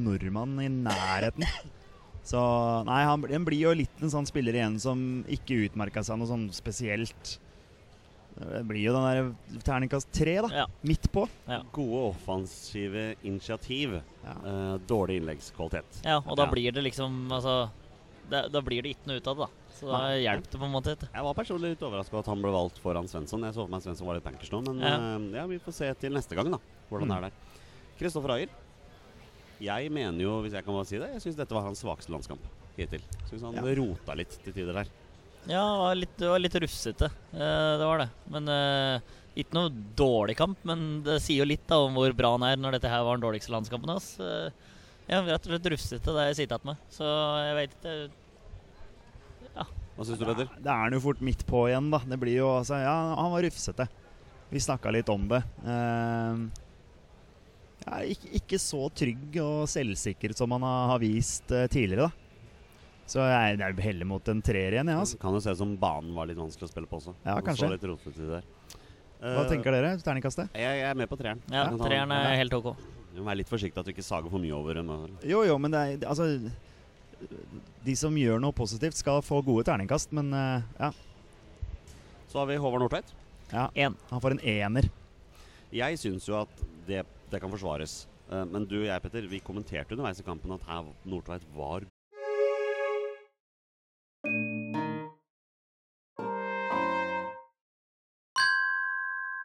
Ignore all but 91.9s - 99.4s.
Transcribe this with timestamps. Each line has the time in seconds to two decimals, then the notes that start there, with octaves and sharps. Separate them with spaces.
92.11 G#4 C#5
94.24 A#2 A3 D4 D5 D#7
94.74 D#3
96.19 G3 A#4 C5 A5 A#5
96.70 F#2 C4 E4 B5 C6
98.36 C6 G6 G#6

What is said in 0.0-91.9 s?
nordmann i nærheten. Så Nei, han, han blir jo litt en sånn spiller igjen som ikke utmerka seg noe sånn spesielt. Det blir jo den der terningkast tre, da. ja. Midt på. Ja. Gode offensive initiativ. Ja. Eh, dårlig innleggskvalitet. ja og da Ja. blir det liksom Altså det, Da blir det ikke noe ut av det, da. Så da hjelper det på en måte ikke. Jeg var personlig litt overraska at han ble valgt foran Svensson. Jeg så for meg Svensson var litt bankers nå, men Ja. eh, ja, vi får se til neste gang, da. Hvordan det er der. Kristoffer Ayer. Jeg mener jo, hvis jeg kan bare si det, jeg syns dette var hans svakeste landskamp hittil. Syns han Ja. rota litt til tider der. Ja, det var litt, det var litt rufsete. Eh, det var det. Men eh, ikke noe dårlig kamp, men det sier jo litt da om hvor bra han er når dette her var den dårligste landskampen hans. Eh, ja, rett og slett rufsete, det har jeg sittet med. Så jeg vet ikke Hva syns du, Petter? Det er han jo fort midt på igjen, da. Det blir jo altså Ja, han var rufsete. Vi snakka litt om det. Eh, ja, ikke, ikke så trygg og selvsikker som han har, har vist tidligere, da. Så jeg, jeg heller mot en treer igjen, Ja, altså. Kan jo se ut som banen var litt vanskelig å spille på også. Ja, kanskje. Så litt rotete der. Hva uh, tenker dere? Terningkastet? Jeg, jeg er med på treeren. Ja, treeren er helt ok. Du må være litt forsiktig at du ikke sager for mye over en Jo, jo, men det er Altså De som gjør noe positivt, skal få gode terningkast, men uh, ja. Så har vi Håvard Nordtveit. ja. en. Han får en ener. Jeg syns jo at det, det kan forsvares. Eh, Men du og jeg, Petter, vi kommenterte underveis i kampen at her Nordtveit var